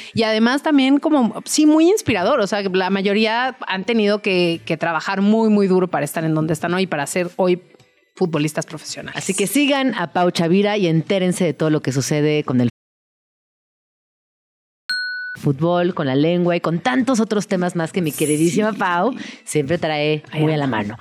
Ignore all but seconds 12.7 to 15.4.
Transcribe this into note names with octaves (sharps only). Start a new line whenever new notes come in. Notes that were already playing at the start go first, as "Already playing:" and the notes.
F#6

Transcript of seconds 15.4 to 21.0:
fútbol, con la lengua y con tantos otros temas más que mi queridísima Pau siempre trae muy a la mano.